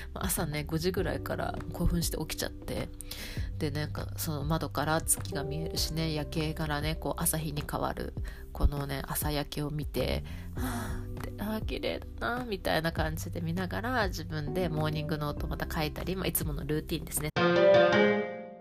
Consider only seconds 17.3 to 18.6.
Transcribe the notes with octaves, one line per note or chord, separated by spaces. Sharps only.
F3
G3
F3
G#3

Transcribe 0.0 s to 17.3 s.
朝ね5時ぐらいから興奮して起きちゃって。でなんかその窓から月が見えるしね夜景からねこう朝日に変わるこのね朝焼けを見てはあってあ綺麗だなみたいな感じで見ながら自分でモーニングノートまた書いたり、まあ、いつものルーティンですね。